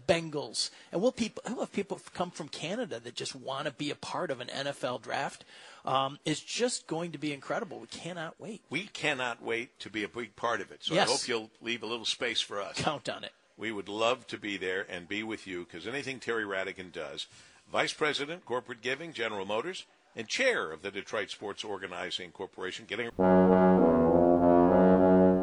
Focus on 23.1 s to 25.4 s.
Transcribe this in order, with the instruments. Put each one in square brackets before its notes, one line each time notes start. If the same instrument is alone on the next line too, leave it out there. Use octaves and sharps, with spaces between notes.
[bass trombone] F#2
F#2
E2
F2
F2
F#2
F#2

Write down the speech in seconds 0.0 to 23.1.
Bengals. And we'll, people, we'll have people come from Canada that just want to be a part of an NFL draft. Um, it's just going to be incredible. We cannot wait. We cannot wait to be a big part of it. So yes. I hope you'll leave a little space for us. Count on it. We would love to be there and be with you because anything Terry Rhadigan does, Vice President, Corporate Giving, General Motors, and chair of the Detroit Sports Organizing Corporation, getting